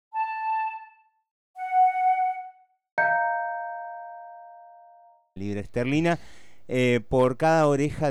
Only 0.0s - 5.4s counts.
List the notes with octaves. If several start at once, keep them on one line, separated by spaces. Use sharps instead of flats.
A5
F#5
D#5 F5 A#5 G6 C#7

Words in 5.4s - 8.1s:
libra esterlina, por cada oreja